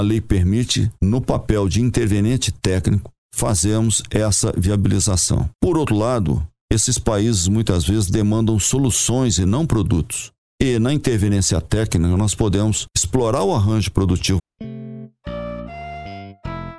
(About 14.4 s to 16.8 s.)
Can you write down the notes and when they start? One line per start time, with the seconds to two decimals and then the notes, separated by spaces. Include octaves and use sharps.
14.61 C3 A3
15.26 A#1 D5
15.68 D2 F5
16.05 G2
16.45 F1 E4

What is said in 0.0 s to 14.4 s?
a lei permite, no papel de intervenente técnico, fazemos essa viabilização. Por outro lado, esses países muitas vezes demandam soluções e não produtos. E na intervenência técnica, nós podemos explorar o arranjo produtivo